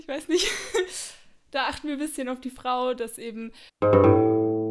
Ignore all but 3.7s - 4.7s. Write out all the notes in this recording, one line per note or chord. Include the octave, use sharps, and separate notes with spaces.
G#2
G2
A2